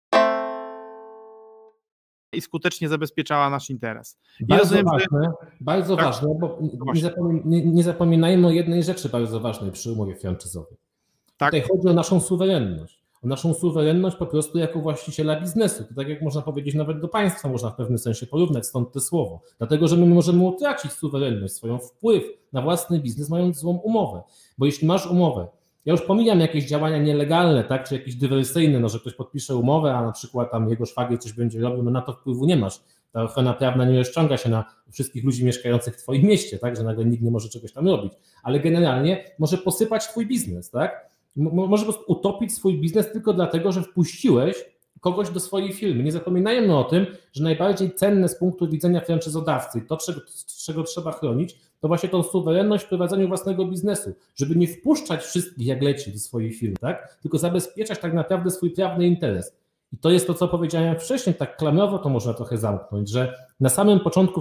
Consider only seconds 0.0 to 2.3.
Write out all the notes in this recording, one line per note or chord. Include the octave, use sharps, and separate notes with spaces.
A3 C4 E5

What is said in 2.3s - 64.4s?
i skutecznie zabezpieczała nasz interes. I bardzo rozumiem, ważne, że... bardzo tak, ważne, bo nie, zapomina, nie, nie zapominajmy o jednej rzeczy bardzo ważnej przy umowie franczyzowej. Tak. Tutaj chodzi o naszą suwerenność naszą suwerenność po prostu jako właściciela biznesu. To tak jak można powiedzieć, nawet do państwa można w pewnym sensie porównać, stąd to słowo. Dlatego, że my możemy utracić suwerenność, swoją wpływ na własny biznes, mając złą umowę. Bo jeśli masz umowę, ja już pomijam jakieś działania nielegalne, tak, czy jakieś dywersyjne, no, że ktoś podpisze umowę, a na przykład tam jego szwagier coś będzie robił, no na to wpływu nie masz. Ta ochrona prawna nie rozciąga się na wszystkich ludzi mieszkających w twoim mieście, tak, że nagle nikt nie może czegoś tam robić, ale generalnie może posypać twój biznes, tak, może po prostu utopić swój biznes tylko dlatego, że wpuściłeś kogoś do swojej firmy. Nie zapominajmy o tym, że najbardziej cenne z punktu widzenia franczyzodawcy, to czego, czego trzeba chronić, to właśnie tą suwerenność w prowadzeniu własnego biznesu, żeby nie wpuszczać wszystkich jak leci do swojej firmy, tak? tylko zabezpieczać tak naprawdę swój prawny interes. I to jest to, co powiedziałem wcześniej, tak klamrowo to można trochę zamknąć, że na samym początku